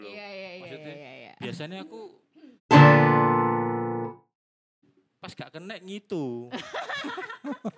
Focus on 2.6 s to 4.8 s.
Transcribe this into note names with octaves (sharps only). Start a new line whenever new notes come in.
A#2 D3 F3 B3 A4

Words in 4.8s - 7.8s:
pas gak kena ngitu.